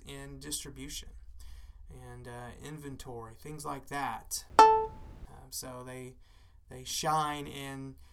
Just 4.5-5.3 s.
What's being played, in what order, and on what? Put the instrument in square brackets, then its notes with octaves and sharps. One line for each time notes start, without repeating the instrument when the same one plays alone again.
[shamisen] A4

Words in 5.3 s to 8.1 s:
Uh, so they they shine in